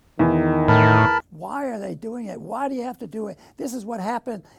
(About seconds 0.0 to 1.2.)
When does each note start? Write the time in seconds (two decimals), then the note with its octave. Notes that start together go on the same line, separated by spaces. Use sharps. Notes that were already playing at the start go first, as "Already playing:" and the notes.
0.19 E2 D#3
0.68 A2 A#4 A5 B5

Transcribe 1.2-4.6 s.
Why are they doing it? Why do you have to do it? This is what happened.